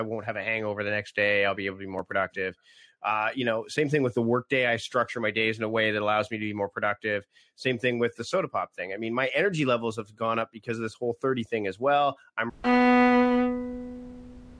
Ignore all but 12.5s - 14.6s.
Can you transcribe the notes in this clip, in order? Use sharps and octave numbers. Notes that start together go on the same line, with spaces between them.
B3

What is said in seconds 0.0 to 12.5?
won't have a hangover the next day. I'll be able to be more productive. Uh, you know, same thing with the workday. I structure my days in a way that allows me to be more productive. Same thing with the soda pop thing. I mean, my energy levels have gone up because of this whole 30 thing as well. I'm